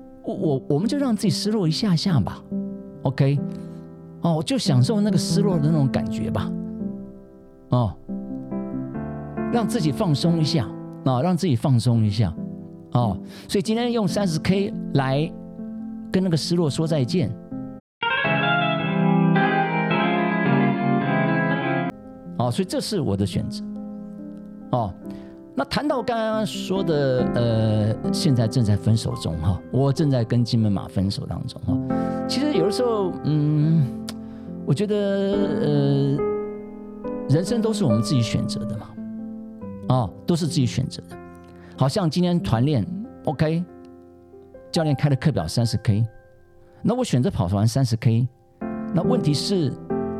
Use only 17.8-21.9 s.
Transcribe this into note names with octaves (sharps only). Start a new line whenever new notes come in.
A#4
C5
C#5
C#3 E3 G#3 E5
E5
F5
E5
E3 G3 C4
E3 G#3 C4 G4
G#4
G4
A#4
F3 G#3 C#4 E5
G4
F4
E4
E4
C#3 G3 A#3 F4
E4
F4
F4
C#3 E3 G#3 C4 E4
E4
C#4
C#3 F3 C4 E4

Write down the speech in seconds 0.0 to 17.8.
我我我们就让自己失落一下下吧，OK，哦，就享受那个失落的那种感觉吧，哦，让自己放松一下。啊，让自己放松一下，哦，所以今天用三十 K 来 跟那个失落说再见，